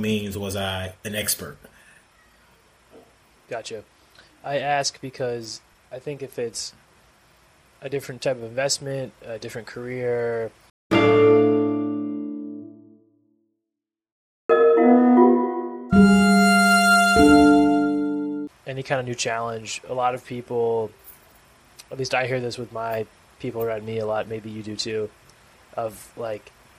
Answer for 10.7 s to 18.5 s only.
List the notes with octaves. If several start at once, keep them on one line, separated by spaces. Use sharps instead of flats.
A2 A3 D4 F5
A#4 D#5 E6
B3 E4 F5
F4 G4
G3 G#4 F5 F6
D4 A4